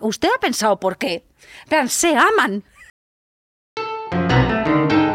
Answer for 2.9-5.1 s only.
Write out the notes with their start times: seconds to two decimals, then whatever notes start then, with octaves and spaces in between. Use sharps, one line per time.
3.77 A4
4.12 F#2 F3
4.29 B1 C3 B3 F#5 A#5
4.49 A3
4.65 D3 D#3
4.90 G#2 D#4 A4 G5